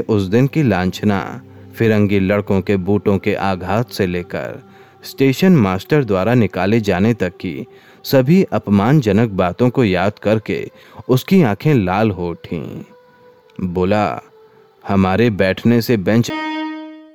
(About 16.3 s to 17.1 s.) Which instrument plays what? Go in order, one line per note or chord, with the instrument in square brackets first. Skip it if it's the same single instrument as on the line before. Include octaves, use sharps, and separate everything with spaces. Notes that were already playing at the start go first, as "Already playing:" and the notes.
Already playing: [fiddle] D#4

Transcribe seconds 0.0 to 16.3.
उस दिन की लांछना फिरंगी लड़कों के बूटों के आघात से लेकर स्टेशन मास्टर द्वारा निकाले जाने तक की सभी अपमानजनक बातों को याद करके उसकी आँखें लाल हो उठी। बोला, हमारे बैठने से बेंच